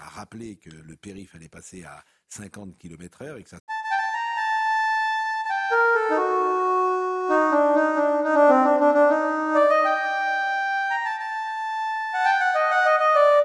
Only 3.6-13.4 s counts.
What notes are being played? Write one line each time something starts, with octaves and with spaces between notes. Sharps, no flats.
A5
A5
G5
A5
A#5
A5
A5
G5
A#4
A4
D#4
F#4
D#4
D4
D#4
D4
D#4
D4
C4
D4
D4
D4
D#4
D5
D#5
G5
A#5
A5
A5
F#5
G5
F#5
D#5
F#5
D#5
D#5
D5